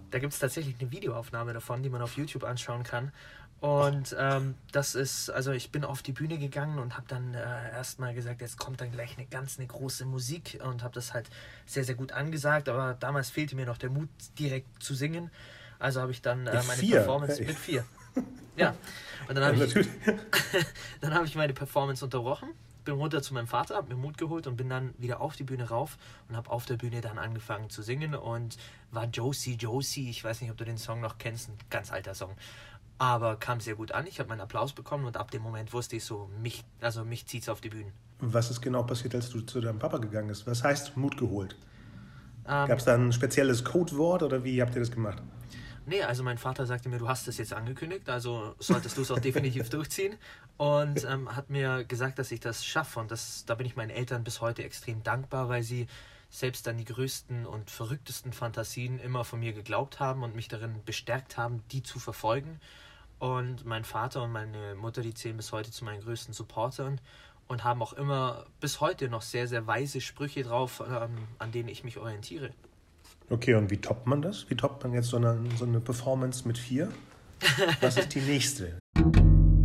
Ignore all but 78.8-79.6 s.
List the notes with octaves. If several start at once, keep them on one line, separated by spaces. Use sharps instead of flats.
D#2 E3
F#1 D#2